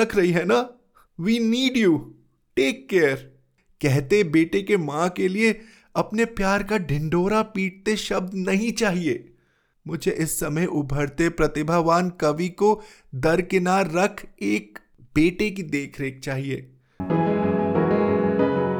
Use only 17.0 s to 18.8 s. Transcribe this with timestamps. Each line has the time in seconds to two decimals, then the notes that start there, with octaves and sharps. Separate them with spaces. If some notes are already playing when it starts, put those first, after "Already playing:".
Already playing: F#2
17.10 E3 E4 G#4
17.26 G#3
17.43 F#2
17.59 F#2
17.75 E3 F#4 A#4
17.91 G#3
18.07 F#2
18.24 F#2
18.39 C#3 B4 D#5
18.56 F#3